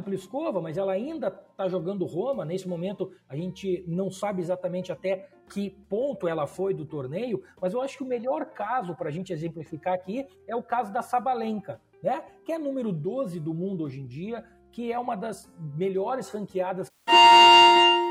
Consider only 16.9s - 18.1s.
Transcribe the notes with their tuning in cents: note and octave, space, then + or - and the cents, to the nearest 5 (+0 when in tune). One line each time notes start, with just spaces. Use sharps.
F4 +0 A#5 +0